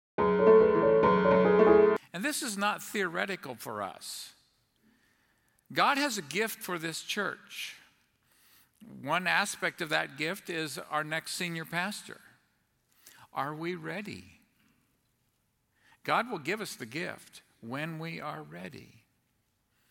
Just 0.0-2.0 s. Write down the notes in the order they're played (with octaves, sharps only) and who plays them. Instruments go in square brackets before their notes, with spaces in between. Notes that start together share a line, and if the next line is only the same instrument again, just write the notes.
[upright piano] F#2 [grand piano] G#4 B4
[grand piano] A4 C#5
[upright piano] A3
[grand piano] G#4 B4
[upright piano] E3
[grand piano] A4 C#5
[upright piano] F#2 [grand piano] G#4 B4
[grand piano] A4 C#5
[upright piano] F#2
[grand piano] G#4 B4
[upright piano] A3
[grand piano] E4 G#4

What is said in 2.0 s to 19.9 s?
And this is not theoretical for us. God has a gift for this church. One aspect of that gift is our next senior pastor. Are we ready? God will give us the gift when we are ready.